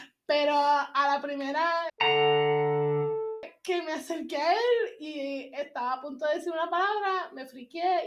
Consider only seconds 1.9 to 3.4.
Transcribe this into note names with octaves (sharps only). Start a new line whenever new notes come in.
D3 A4 F#5 A#5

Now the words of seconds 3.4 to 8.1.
que me acerqué a él y estaba a punto de decir una palabra, me friqué